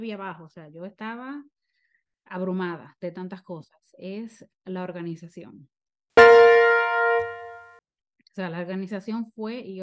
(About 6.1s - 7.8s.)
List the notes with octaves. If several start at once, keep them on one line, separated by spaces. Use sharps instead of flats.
A#4 F5 C6 F6 A6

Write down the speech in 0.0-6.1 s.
vi abajo, o sea, yo estaba abrumada de tantas cosas, es la organización.